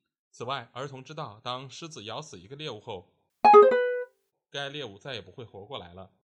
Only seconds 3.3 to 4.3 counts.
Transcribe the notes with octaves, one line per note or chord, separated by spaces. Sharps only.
G#5
G#4
C5
B4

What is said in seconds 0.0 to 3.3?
此外，儿童知道，当狮子咬死一个猎物后，